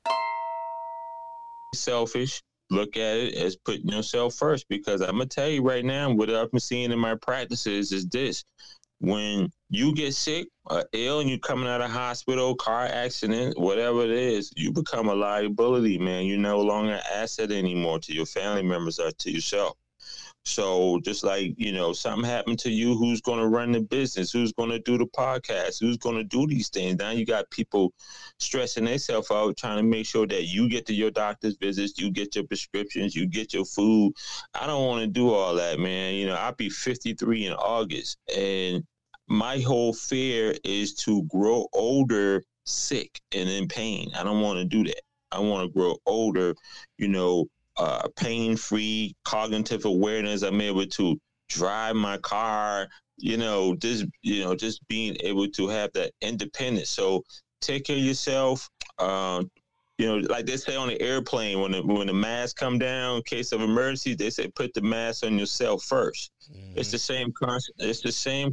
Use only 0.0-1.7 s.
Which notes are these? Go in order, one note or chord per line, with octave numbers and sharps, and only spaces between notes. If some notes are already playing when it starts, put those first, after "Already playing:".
E5 A#5 C6